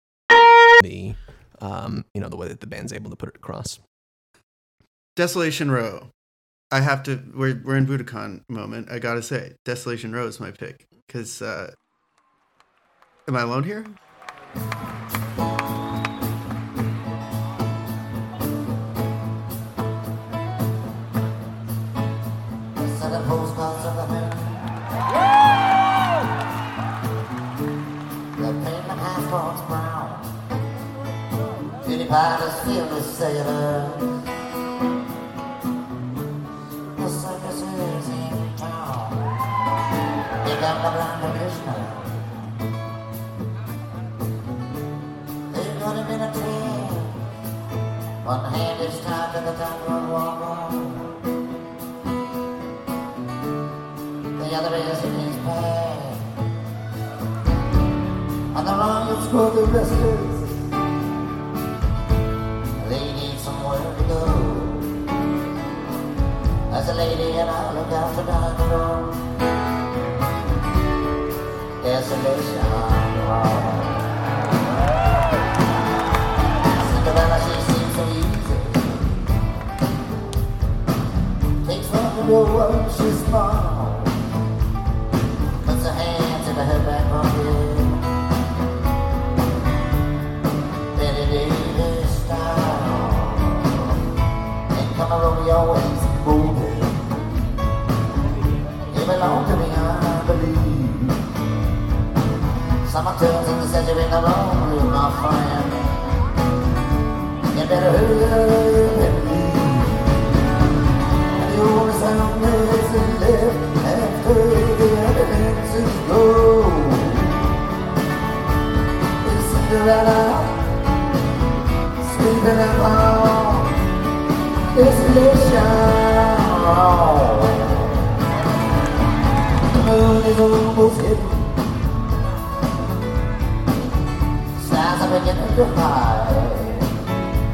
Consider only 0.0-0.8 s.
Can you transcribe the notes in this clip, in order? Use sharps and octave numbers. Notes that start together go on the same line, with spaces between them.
A#4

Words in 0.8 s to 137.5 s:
the, um, you know, the way that the band's able to put it across. Desolation Row. I have to. We're we're in Budokan moment. I gotta say, Desolation Row is my pick because. Uh, am I alone here? Sending postcards of the moon. The pavement has gone brown. Anybody's feel the sailors. The circus is in town. They got the blind Krishna. They've got him in a tree. One hand is tied to the top of the wall. The other is in his bag. On the is for the restless. They need somewhere to go. As a lady and I look out the road. Desolation she seems. Takes road, she's. Her back pocket. Bette Davis style. And come a rodeo and some booty. You belong to me, I believe. Turns and says you're in the my friend. You better hurry sleeping alone. Desolation. The moon is almost hidden. Stars are beginning to hide.